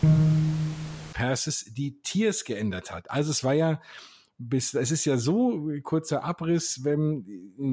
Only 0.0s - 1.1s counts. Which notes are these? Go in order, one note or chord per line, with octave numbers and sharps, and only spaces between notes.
D#3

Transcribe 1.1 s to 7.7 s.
Passes die Tiers geändert hat. Also es war ja bis, es ist ja so, kurzer Abriss, wenn in